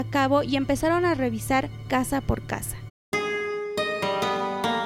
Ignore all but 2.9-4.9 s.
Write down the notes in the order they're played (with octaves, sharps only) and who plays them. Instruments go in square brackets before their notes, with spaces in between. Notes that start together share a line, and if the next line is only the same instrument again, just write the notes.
[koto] G#4
D#5
G3
B3
A#3